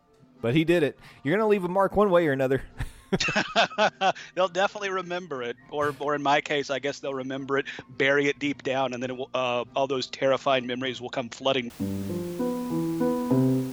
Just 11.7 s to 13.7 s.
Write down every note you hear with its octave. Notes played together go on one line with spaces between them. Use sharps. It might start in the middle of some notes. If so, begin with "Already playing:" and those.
G2
F3
B3
E3
B3
C3